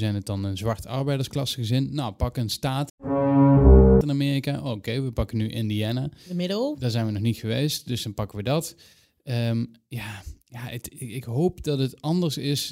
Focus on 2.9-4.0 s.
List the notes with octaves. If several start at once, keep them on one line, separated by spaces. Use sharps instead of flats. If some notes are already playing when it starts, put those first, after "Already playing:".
C#3
C2